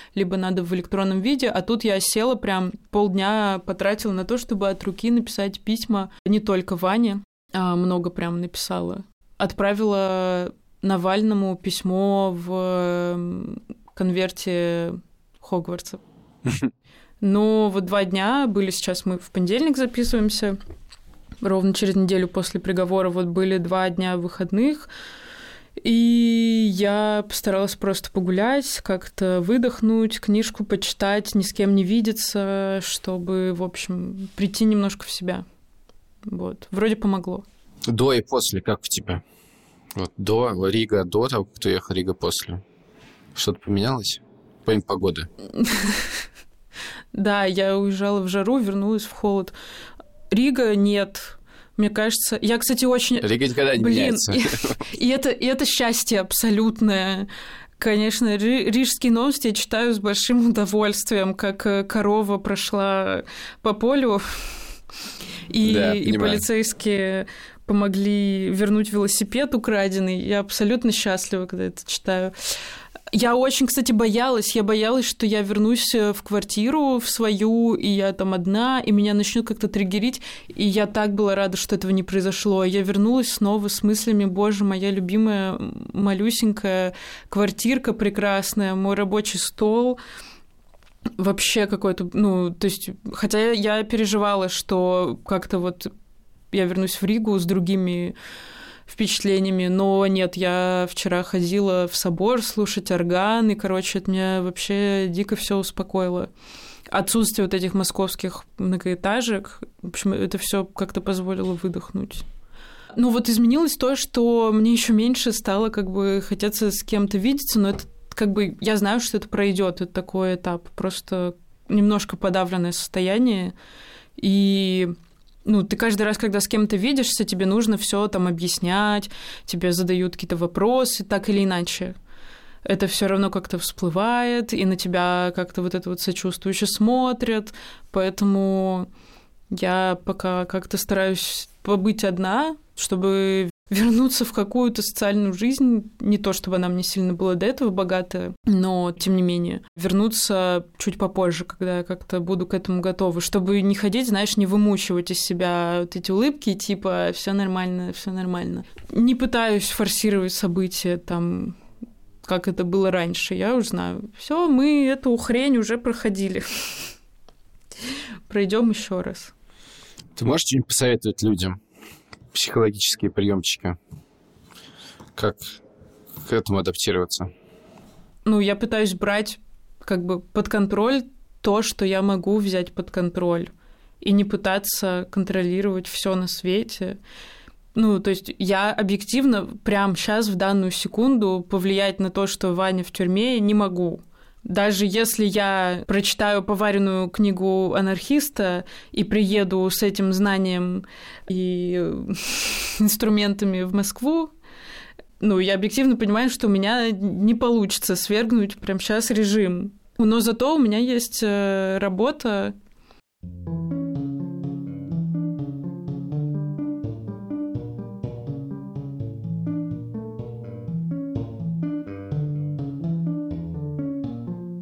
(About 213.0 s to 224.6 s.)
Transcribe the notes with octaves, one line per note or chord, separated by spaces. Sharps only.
F2
E3
C#4
C#3
F3
C#3
G2
E3
D4
C#3
F3
C#3
D3
G3
D4
A2
G3
D4
A#2
G3
A#2
C#3
G3
C#3
A2
E3
D4
A#2
A3
A#2
G2
E3
C#4
A2
E3
D4
G2
D3
G2
C#3
E3
D4
E2
D3
C#4
A#2
F3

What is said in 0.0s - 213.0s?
либо надо в электронном виде, а тут я села прям полдня потратила на то, чтобы от руки написать письма не только Ване, а много прям написала. Отправила Навальному письмо в конверте Хогвартса. Но вот два дня были сейчас, мы в понедельник записываемся, ровно через неделю после приговора вот были два дня выходных, и я постаралась просто погулять, как-то выдохнуть, книжку почитать, ни с кем не видеться, чтобы, в общем, прийти немножко в себя. Вот. Вроде помогло. До и после, как в тебя? Вот до Рига, до того, как ты ехал, Рига после. Что-то поменялось? Помимо погоды. Да, я уезжала в жару, вернулась в холод. Рига нет. Мне кажется, я, кстати, очень... Рига никогда не Блин, меняется. И, и, это, и это счастье абсолютное. Конечно, рижские новости я читаю с большим удовольствием, как э, корова прошла по полю, и, Да, и полицейские помогли вернуть велосипед украденный. Я абсолютно счастлива, когда это читаю. Я очень, кстати, боялась. Я боялась, что я вернусь э, в квартиру в свою, и я там одна, и меня начнет как-то триггерить. И я так была рада, что этого не произошло. Я вернулась снова с мыслями, боже, моя любимая малюсенькая квартирка прекрасная, мой рабочий стол вообще какой-то, ну, то есть, хотя я переживала, что как-то вот я вернусь в Ригу с другими впечатлениями, но нет, я вчера ходила в собор слушать орган, и, короче, это меня вообще дико все успокоило. Отсутствие вот этих московских многоэтажек, в общем, это все как-то позволило выдохнуть. Ну вот изменилось то, что мне еще меньше стало как бы хотеться с кем-то видеться, но это как бы я знаю, что это пройдет, это такой этап, просто немножко подавленное состояние, и ну, ты каждый раз, когда с кем-то видишься, тебе нужно все там объяснять, тебе задают какие-то вопросы, так или иначе. Это все равно как-то всплывает, и на тебя как-то вот это вот сочувствующе смотрят, поэтому я пока как-то стараюсь побыть одна, чтобы вернуться в какую-то социальную жизнь, не то чтобы она мне сильно была до этого богатая, но тем не менее, вернуться чуть попозже, когда я как-то буду к этому готова, чтобы не ходить, знаешь, не вымучивать из себя вот эти улыбки, типа все нормально, все нормально. Не пытаюсь форсировать события там как это было раньше, я уже знаю. Все, мы эту хрень уже проходили. Пройдем еще раз. Ты можешь что-нибудь посоветовать людям? Психологические приемчики. Как к этому адаптироваться? ну, я пытаюсь брать как бы под контроль то, что я могу взять под контроль, и не пытаться контролировать все на свете. Ну, то есть я объективно прямо сейчас, в данную секунду, повлиять на то, что Ваня в тюрьме, не могу. Даже если я прочитаю поваренную книгу анархиста и приеду с этим знанием и инструментами в Москву, ну, я объективно понимаю, что у меня не получится свергнуть прямо сейчас режим. Но зато у меня есть э, работа,